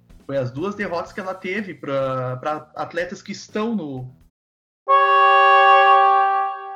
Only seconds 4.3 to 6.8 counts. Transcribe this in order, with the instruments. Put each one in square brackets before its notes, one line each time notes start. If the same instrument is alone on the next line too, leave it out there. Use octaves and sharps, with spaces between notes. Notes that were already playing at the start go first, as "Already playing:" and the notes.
[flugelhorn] G4 [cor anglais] C#5